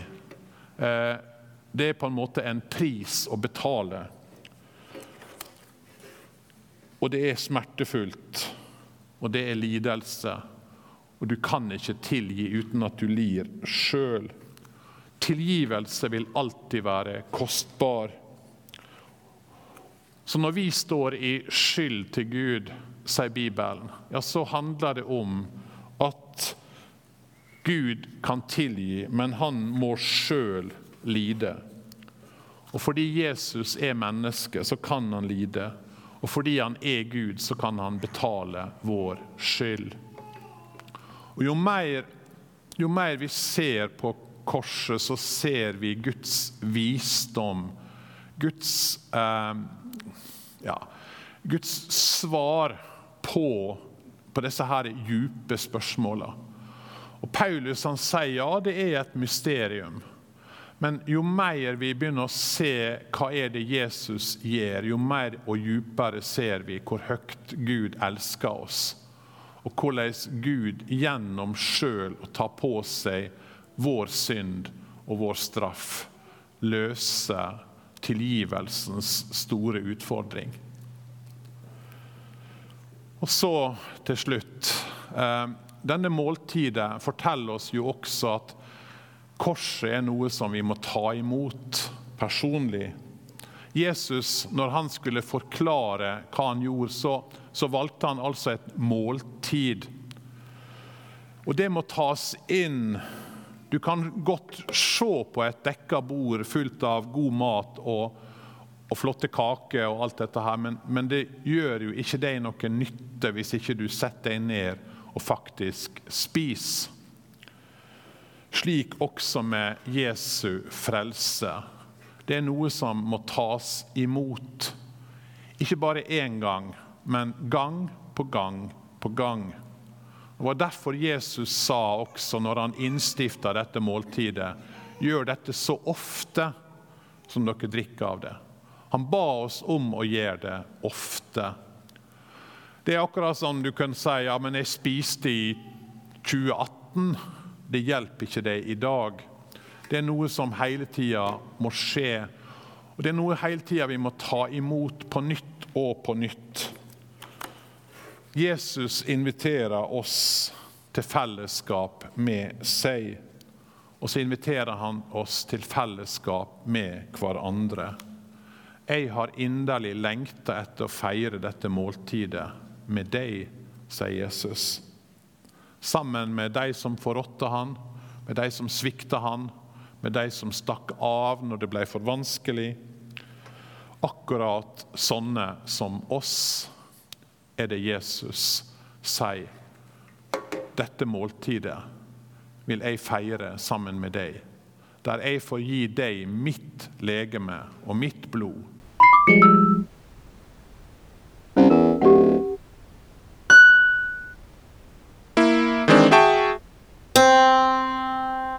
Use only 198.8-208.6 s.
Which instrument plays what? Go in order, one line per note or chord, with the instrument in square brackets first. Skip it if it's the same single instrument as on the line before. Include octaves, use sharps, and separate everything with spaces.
[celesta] B5 C7
D6
[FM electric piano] F3 G3 G#3 [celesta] C#7
[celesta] E6
[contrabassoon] C2 [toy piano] C#4
[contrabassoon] E2 [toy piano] A#4
[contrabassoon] D1 [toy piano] G4 F#5
[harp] F#6
[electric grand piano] A#3 E4
D#3 E3 G#3 C4 D4
F#4 G#4 E5 G5 A5 C#6
[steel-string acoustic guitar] C4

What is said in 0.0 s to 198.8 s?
Eh, det er på en måte en pris å betale. Og det er smertefullt, og det er lidelse. Og du kan ikke tilgi uten at du lir sjøl. Tilgivelse vil alltid være kostbar. Så når vi står i skyld til Gud, sier Bibelen, ja, så handler det om at Gud kan tilgi, men han må sjøl lide. Og fordi Jesus er menneske, så kan han lide. Og fordi han er Gud, så kan han betale vår skyld. Og jo mer, jo mer vi ser på korset, så ser vi Guds visdom. Guds, eh, ja, Guds svar på, på disse her dype spørsmåla. Og Paulus han sier ja, det er et mysterium. Men jo mer vi begynner å se hva er det Jesus gjør, jo mer og djupere ser vi hvor høyt Gud elsker oss. Og hvordan Gud gjennom sjøl å ta på seg vår synd og vår straff løser tilgivelsens store utfordring. Og så til slutt. Eh, denne måltidet forteller oss jo også at Korset er noe som vi må ta imot personlig. Jesus, når han skulle forklare hva han gjorde, så, så valgte han altså et måltid. Og det må tas inn. Du kan godt se på et dekka bord fullt av god mat og, og flotte kaker og alt dette her, men, men, det gjør jo ikke deg noe nytte hvis ikke du setter deg ned og faktisk spiser. Slik også med Jesu frelse. Det er noe som må tas imot. Ikke bare én gang, men gang på gang på gang. Det var derfor Jesus sa også når han innstifta dette måltidet, gjør dette så ofte som dere drikker av det. Han ba oss om å gjøre det ofte. Det er akkurat som du kan si ja, men jeg spiste i 2018. Det hjelper ikke deg i dag. Det er noe som hele tida må skje. Og det er noe hele tida vi må ta imot på nytt og på nytt. Jesus inviterer oss til fellesskap med seg. Og så inviterer han oss til fellesskap med hverandre. Jeg har inderlig lengta etter å feire dette måltidet med deg, sier Jesus sammen med de som forrådte han, med de som svikta han, med de som stakk av når det ble for vanskelig. Akkurat sånne som oss er det Jesus sier. Dette måltidet vil jeg feire sammen med deg, der jeg får gi deg mitt legeme og mitt blod,